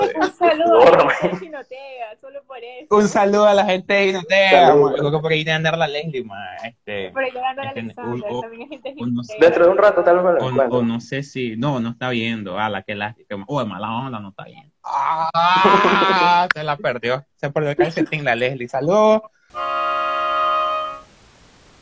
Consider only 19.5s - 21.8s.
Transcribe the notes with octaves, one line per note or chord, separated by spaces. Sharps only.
C#4 F4 D#5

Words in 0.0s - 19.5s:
de, un saludo a la gente de Ginotega, solo por eso. Un saludo a la gente de Ginotega, creo por ahí de andar la Leslie, ma. Este, por ahí de andar este, Alexander, también hay gente de. Dentro de un rato tal vez o, o, no sé si, no, no está viendo, a la que la, oh, mala onda, no está viendo. Ah, se la perdió, se perdió el calcetín la Leslie, saludos